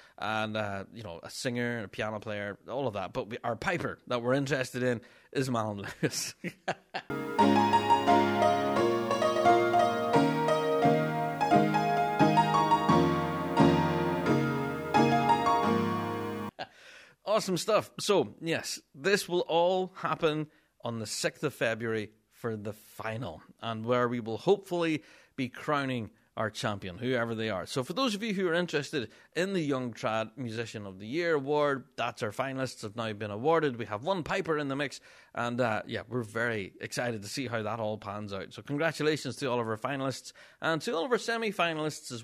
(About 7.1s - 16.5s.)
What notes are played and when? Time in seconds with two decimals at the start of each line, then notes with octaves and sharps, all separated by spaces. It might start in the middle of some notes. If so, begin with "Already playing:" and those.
Already playing: C#3 A#3 D#4
7.39 G#2 G#3 C#4 F4 A#5
7.56 G#5
7.73 A#5
7.90 A#5
8.07 G#2 G#3 C#4 F4 F5
8.42 D#5
8.76 A#2 A#3 F4 C#5
9.11 C#5
9.22 D#5
9.36 D#5
9.45 A#2 A#3 F4 F5
9.73 F5
9.79 D#5
10.13 D#3 A#3 C#4 A#4
10.48 D#5
10.82 D#3 A#3 C#4 F5
11.41 G#5
11.51 D#3 G#3 D#4 F5
11.74 G#5
11.97 F5
12.19 D#3 G#3 D#4 G#5
12.37 A#5
12.54 C#6
12.71 A#5
12.89 F2 D#3 A#3 C#4 F4 C#6
13.57 F2 D#3 A#3 C#4 F4 A#5
14.26 C#3 A#3 D#4
14.94 C#3 A#3 D#4 G#5
15.12 F5
15.29 A#5
15.46 C#6
15.63 G#2 F3 A#3